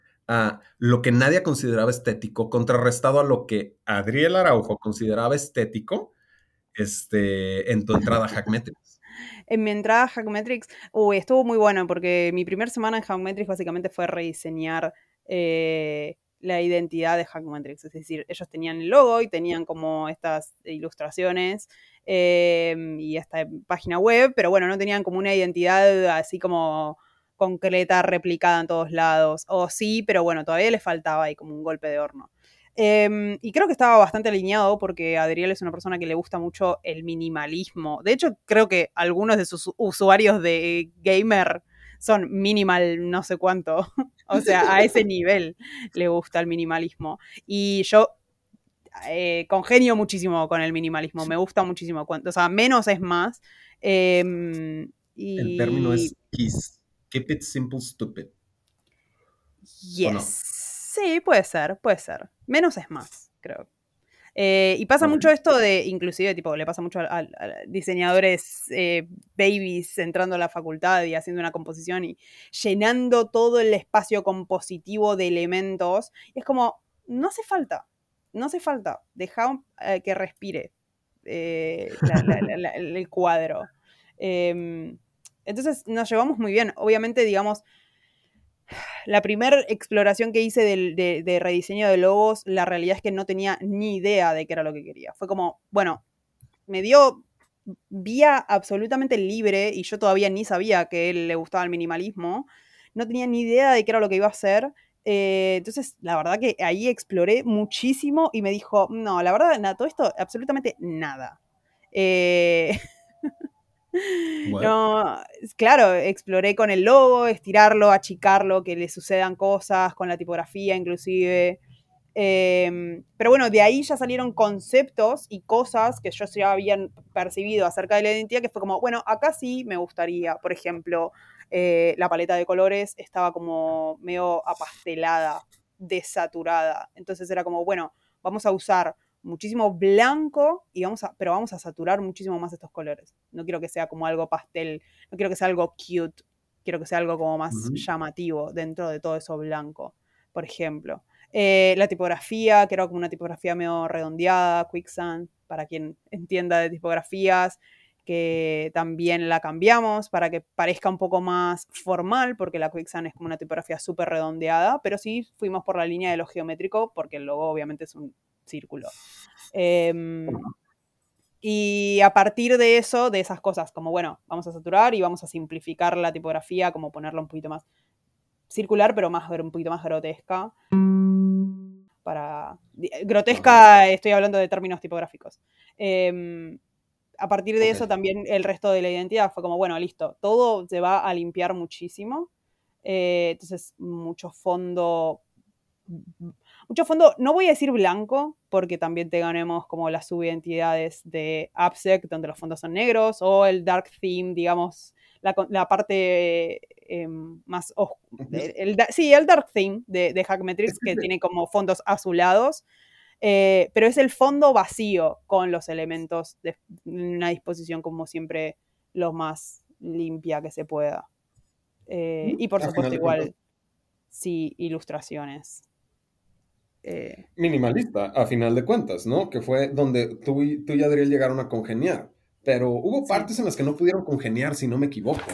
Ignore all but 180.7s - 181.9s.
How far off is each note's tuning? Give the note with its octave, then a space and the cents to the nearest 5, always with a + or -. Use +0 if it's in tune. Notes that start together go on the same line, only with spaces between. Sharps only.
G3 -45